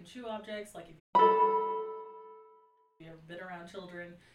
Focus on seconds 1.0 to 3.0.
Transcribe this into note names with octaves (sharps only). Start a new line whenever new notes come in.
A4 B5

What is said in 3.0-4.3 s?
you've ever been around children,